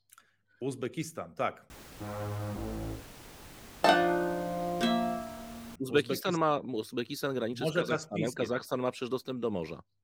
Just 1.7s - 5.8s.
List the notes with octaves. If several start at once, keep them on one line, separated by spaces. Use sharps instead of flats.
G#2
A1
F3 D4 D#4 F4 F#5 A5
A#3 E5